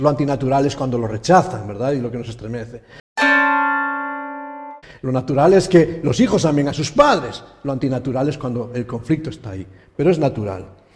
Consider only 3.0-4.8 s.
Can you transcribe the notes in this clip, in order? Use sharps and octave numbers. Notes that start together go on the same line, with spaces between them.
C#4 D4 C5 A5